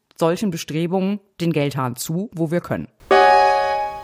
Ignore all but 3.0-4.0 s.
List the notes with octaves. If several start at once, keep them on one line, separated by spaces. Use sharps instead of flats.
G4 C#5 D#5 F#5 G#5